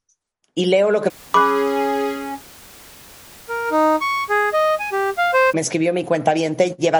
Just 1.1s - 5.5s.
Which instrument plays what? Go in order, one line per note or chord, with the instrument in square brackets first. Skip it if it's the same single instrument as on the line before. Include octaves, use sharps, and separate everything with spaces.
[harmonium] C#4 [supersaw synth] G#4 [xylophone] B5 F#6 [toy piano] D6
[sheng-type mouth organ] A#4
D#4
C#6
G#4
D#5
G#5
G4
F5
C5